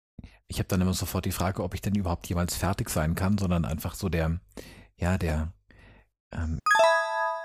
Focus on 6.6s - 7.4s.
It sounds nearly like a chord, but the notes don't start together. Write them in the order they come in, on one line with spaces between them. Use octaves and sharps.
D#6 G#6 A5 E5 B5